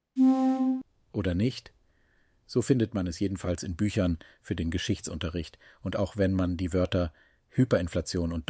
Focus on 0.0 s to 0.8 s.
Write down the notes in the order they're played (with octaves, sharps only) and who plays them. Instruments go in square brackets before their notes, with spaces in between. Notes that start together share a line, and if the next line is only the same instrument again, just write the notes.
[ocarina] C4